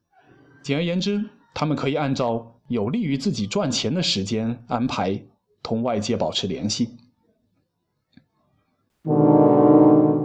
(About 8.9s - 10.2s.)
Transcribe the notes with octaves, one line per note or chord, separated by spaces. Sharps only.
G#2 B2 D3 D#3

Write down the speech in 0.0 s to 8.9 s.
简而言之，他们可以按照有利于自己赚钱的时间安排同外界保持联系。